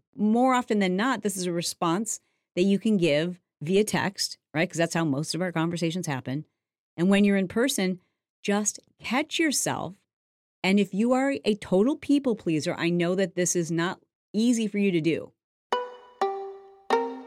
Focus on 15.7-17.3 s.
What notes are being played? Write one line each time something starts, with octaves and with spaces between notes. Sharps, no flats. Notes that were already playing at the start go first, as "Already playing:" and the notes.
B4
G4
C4 A#4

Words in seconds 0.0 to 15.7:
More often than not, this is a response that you can give via text, right? Because that's how most of our conversations happen. And when you're in person, just catch yourself and if you are a total people pleaser, I know that this is not easy for you to do.